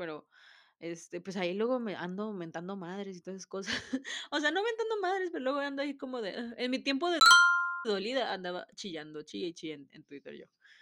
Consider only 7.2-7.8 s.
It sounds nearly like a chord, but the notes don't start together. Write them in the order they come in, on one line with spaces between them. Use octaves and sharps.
E6 F6 C6